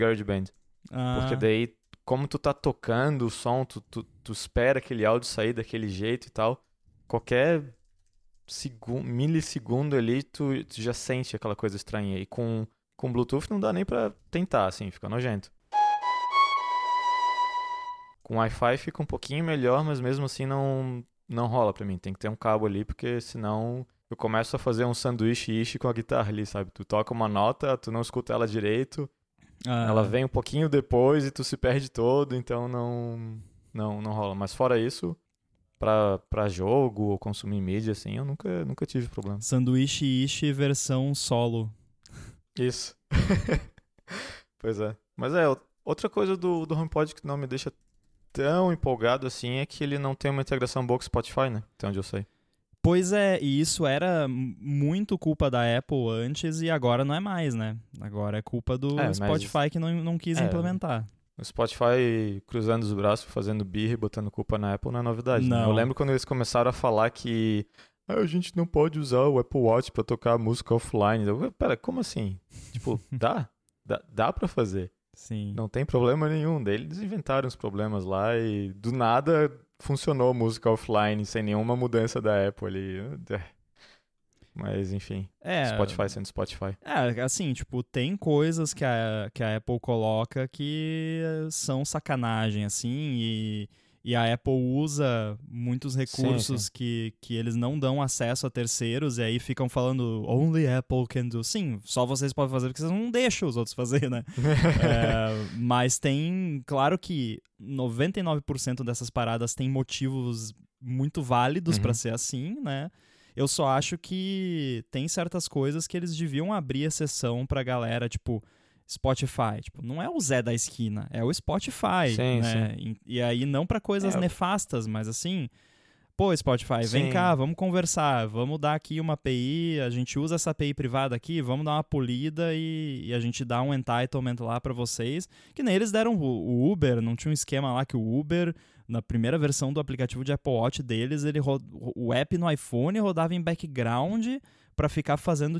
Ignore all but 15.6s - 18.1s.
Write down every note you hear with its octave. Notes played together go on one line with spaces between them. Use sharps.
G#5
B5
C#6
B5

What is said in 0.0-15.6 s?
GarageBand. Ah. Porque daí, como tu tá tocando o som, tu, tu, tu espera aquele áudio sair daquele jeito e tal, qualquer segundo, milissegundo ali, tu, tu já sente aquela coisa estranha. E com, com Bluetooth não dá nem pra tentar, assim, fica nojento.